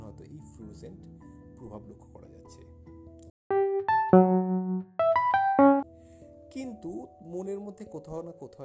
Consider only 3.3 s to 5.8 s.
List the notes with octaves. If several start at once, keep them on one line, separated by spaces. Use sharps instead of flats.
G4
A5
F#3
E5
B5
G5
C#4